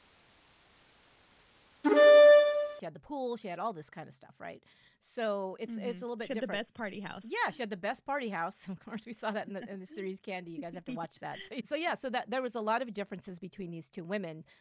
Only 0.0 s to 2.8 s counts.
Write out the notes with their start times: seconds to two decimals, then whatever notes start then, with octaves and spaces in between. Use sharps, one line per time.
1.85 D4
1.90 G#4
1.95 D5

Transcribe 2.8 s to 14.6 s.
She had the pool. She had all this kind of stuff, right? So it's mm-hmm. it's a little bit. She had different. the best party house. Yeah, she had the best party house. Of course, we saw that in the, in the series Candy. You guys have to watch that. So, so yeah, so that there was a lot of differences between these two women.